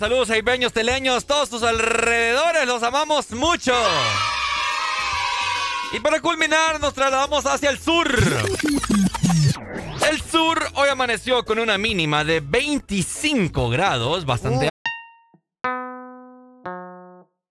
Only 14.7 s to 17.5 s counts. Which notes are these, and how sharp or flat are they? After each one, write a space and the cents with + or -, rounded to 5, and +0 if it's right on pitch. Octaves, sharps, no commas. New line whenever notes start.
A#5 -20
B3 +35
F#3 -45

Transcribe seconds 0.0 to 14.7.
Saludos, aibeños, teleños, todos tus alrededores. Los amamos mucho. Y para culminar, nos trasladamos hacia el sur. El sur hoy amaneció con una mínima de 25 grados, bastante Uh.